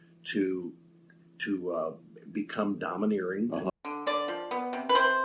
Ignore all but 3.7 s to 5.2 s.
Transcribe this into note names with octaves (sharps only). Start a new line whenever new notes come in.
D3
D3 D5
F3
B3
C3
B4
C3 C5